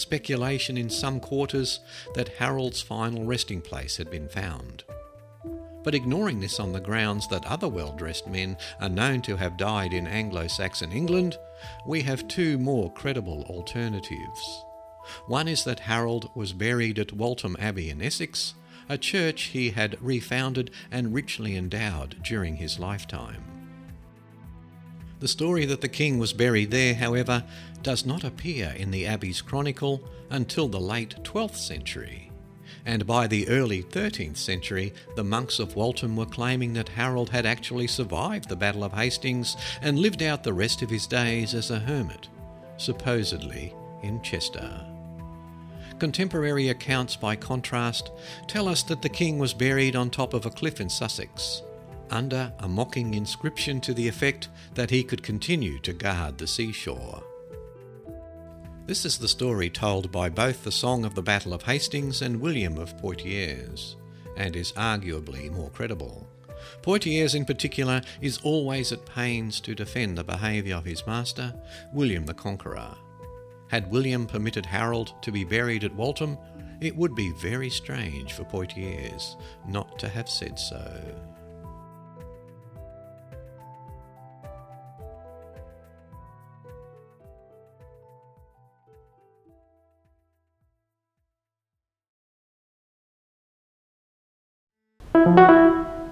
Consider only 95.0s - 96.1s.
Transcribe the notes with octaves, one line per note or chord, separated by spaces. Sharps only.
E4
F3
F#4
E4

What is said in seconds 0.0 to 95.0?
speculation in some quarters that Harold's final resting place had been found. But ignoring this on the grounds that other well dressed men are known to have died in Anglo Saxon England, we have two more credible alternatives. One is that Harold was buried at Waltham Abbey in Essex, a church he had refounded and richly endowed during his lifetime. The story that the king was buried there, however, does not appear in the Abbey's chronicle until the late 12th century. And by the early 13th century, the monks of Waltham were claiming that Harold had actually survived the Battle of Hastings and lived out the rest of his days as a hermit, supposedly in Chester. Contemporary accounts, by contrast, tell us that the king was buried on top of a cliff in Sussex, under a mocking inscription to the effect that he could continue to guard the seashore. This is the story told by both the Song of the Battle of Hastings and William of Poitiers, and is arguably more credible. Poitiers, in particular, is always at pains to defend the behaviour of his master, William the Conqueror. Had William permitted Harold to be buried at Waltham, it would be very strange for Poitiers not to have said so.